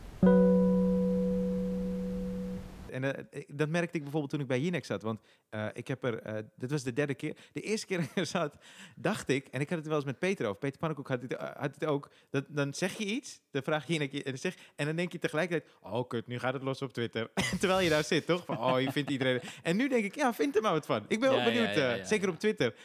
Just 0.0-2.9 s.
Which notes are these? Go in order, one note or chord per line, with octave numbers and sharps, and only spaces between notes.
F#3 B4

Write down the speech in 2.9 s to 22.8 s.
En eh, dat merkte ik bijvoorbeeld toen ik bij Jinek zat. Want eh, ik heb er, eh, dit was de derde keer. De eerste keer dat ik er zat, dacht ik, en ik had het wel eens met Peter over. Peter Pannenkoek had het, eh, had het ook. Dat, dan zeg je iets, dan vraag je Jinek, je- en dan, zeg, en dan denk je tegelijkertijd, oh kut, nu gaat het los op Twitter. Terwijl je daar zit, toch? Van, oh, je vindt iedereen... En nu denk ik, ja, vind er maar wat van. Ik ben wel benieuwd, eh, zeker op Twitter.